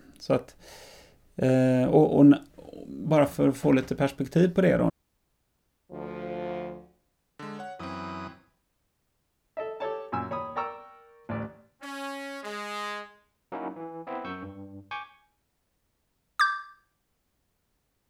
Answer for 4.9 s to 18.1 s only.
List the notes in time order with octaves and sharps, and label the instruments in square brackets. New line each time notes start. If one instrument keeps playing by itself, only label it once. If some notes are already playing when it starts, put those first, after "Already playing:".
[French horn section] D2 F3
[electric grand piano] D3 G#3
C#5 F#5
[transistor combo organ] F#2 E3 D#6 [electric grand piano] C4 E4
[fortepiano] A4 D#5 E5
G4 A4 C#5 A5
F#2 A#2 G#5 E6
D#2 C#5 B5 D#6
A#4 D5 G5 A#5 C#6 E6
A1 D2 D5
[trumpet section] C#4
G#3
[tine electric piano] F#3 A#3 C#4 D#4 E4 F#4
E3
B3 C4 E4
F#2 C#6 E6 G6
G2
G#5 C#6 D6 G6
[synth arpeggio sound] D6 G6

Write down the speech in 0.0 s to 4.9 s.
Så att, eh, och, och, bara för att få lite perspektiv på det då.